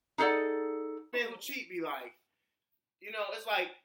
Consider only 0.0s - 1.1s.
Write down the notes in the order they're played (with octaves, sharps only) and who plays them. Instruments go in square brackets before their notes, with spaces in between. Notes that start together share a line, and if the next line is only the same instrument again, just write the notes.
[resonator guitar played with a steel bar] D#4 G#4 A4 D5 F#5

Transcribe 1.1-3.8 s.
men who cheat be like, you know, it's like